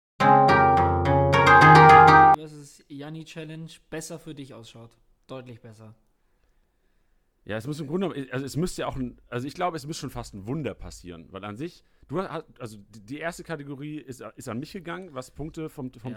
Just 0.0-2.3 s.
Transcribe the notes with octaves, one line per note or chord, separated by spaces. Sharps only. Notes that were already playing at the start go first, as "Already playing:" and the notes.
C#3 G#3 C4
F2 G4 A#4
F2
C#3
F2 A#4 C#5
G#4 C5
D#3 G#4 C5
G4 A#4
F2 F4 G#4
D#4 G4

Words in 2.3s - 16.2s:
vs. Janni Challenge besser für dich ausschaut. Deutlich besser. Ja, es muss im Grunde, also es müsste ja auch ein, also ich glaube, es müsste schon fast ein Wunder passieren, weil an sich, du hast, also die erste Kategorie ist, ist an mich gegangen, was Punkte vom, vom Ja.